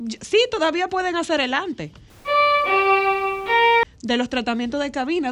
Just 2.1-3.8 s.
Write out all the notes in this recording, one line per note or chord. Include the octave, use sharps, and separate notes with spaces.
D5
G4
A#4